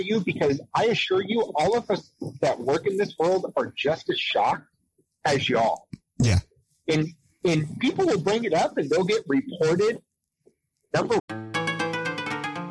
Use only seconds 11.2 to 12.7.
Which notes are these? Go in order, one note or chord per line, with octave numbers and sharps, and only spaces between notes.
A2
E3 C#5
C#5
E3 C5
B4
D3 C5
B4
D3 A4 A#4
G#4
F3